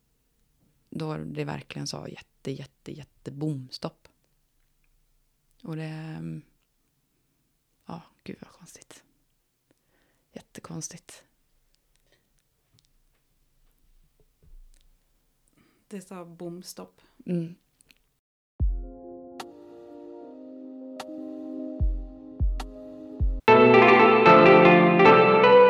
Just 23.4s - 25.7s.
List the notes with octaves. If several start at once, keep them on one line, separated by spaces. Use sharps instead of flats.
B2 A3 A4
G4
F4
G4
A4
D3 F3 A3 A4
G4
F4
G4
C3 G3 A4
B4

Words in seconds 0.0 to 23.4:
Då det verkligen sa jätte, jätte, jätte bomstopp. Och det... Mm, ja, gud vad konstigt. Jättekonstigt. Det sa bomstopp. Mm.